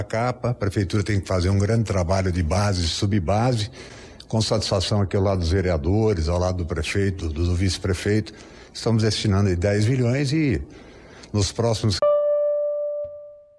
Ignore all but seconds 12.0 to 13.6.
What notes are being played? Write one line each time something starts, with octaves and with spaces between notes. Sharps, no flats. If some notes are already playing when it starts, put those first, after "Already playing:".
D5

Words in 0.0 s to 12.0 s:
capa, a prefeitura tem que fazer um grande trabalho de base e subbase, com satisfação aqui ao lado dos vereadores, ao lado do prefeito, do, do vice-prefeito. Estamos destinando aí 10 milhões e nos próximos